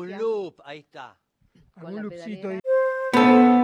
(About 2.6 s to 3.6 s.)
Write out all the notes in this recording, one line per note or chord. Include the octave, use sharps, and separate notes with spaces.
C5
B3 A4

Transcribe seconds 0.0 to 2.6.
Un loop, ahí está. Con Algún loopcito pedalera.